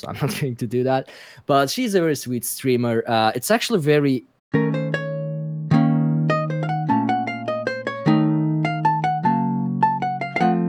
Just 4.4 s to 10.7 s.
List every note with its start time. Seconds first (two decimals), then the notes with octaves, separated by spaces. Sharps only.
4.54 D#3 A3 C#4 A#4
4.74 C5
4.94 C#5
5.71 D#3 A#3 C#4
6.30 D#5
6.50 C5
6.63 F5
6.69 F#5
6.89 A#2 A3 C#4 A5
7.09 F#5
7.27 F5
7.48 D#5
7.67 C5
7.87 C#5
8.06 D#3 A3 D#4
8.65 F5
8.85 A5
9.04 F#5
9.23 C#3 F#3 A#3 A5
9.83 A5
10.02 F#5
10.21 F5
10.36 F5
10.40 F3 A3 C4 F#5